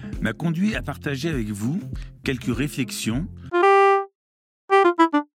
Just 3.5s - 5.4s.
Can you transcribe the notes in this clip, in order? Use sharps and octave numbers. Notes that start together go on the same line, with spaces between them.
F4
G4
G4
F4
E4
D4